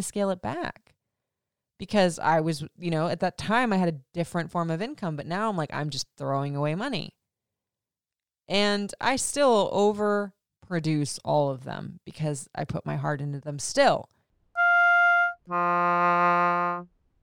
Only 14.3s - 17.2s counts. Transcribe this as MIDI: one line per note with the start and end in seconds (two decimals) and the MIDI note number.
14.58 15.26 77
15.50 16.78 53